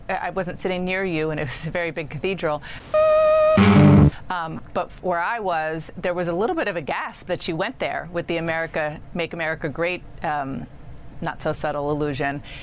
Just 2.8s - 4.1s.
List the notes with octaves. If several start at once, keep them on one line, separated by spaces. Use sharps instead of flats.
D#5
G2 G#3
D3
D2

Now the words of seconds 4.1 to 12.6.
Um, but where I was, there was a little bit of a gasp that she went there with the America Make America Great. Um, not so subtle illusion,